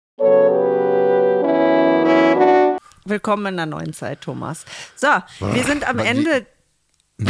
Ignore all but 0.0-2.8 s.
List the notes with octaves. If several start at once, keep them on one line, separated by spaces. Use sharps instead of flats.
C#3 F#3 B3 A4 C#5
G4 B4
F#2 E3 B3 C#4 E4
C#4 E4
D4 F#4